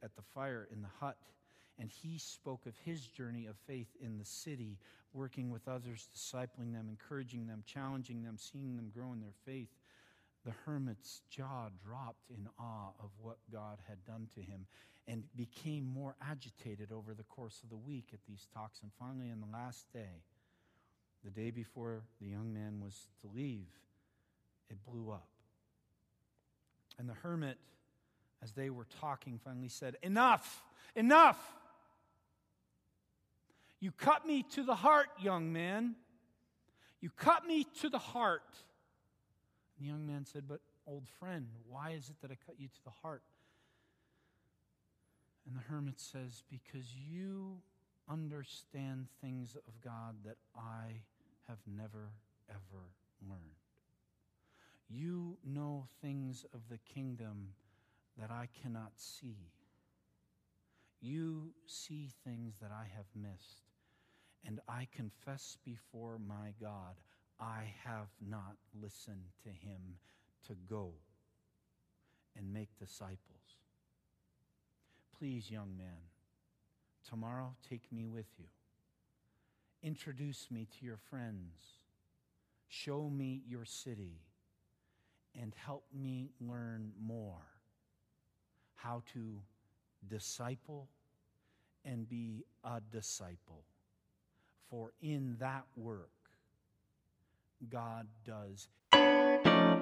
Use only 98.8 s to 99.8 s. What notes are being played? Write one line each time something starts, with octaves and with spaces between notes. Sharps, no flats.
B3 D4 C#5 B5
F3 A3 C#4 D#4 D5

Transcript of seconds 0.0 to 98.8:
at the fire in the hut, and he spoke of his journey of faith in the city, working with others, discipling them, encouraging them, challenging them, seeing them grow in their faith the hermit's jaw dropped in awe of what God had done to him and became more agitated over the course of the week at these talks. And finally, on the last day, the day before the young man was to leave, it blew up. And the hermit, as they were talking, finally said, Enough! Enough! You cut me to the heart, young man. You cut me to the heart. The young man said, But, old friend, why is it that I cut you to the heart? And the hermit says, Because you understand things of God that I have never, ever learned. You know things of the kingdom that I cannot see. You see things that I have missed. And I confess before my God, I have not listened to him to go and make disciples. Please, young man, tomorrow take me with you. Introduce me to your friends. Show me your city and help me learn more how to disciple and be a disciple For in that work, God does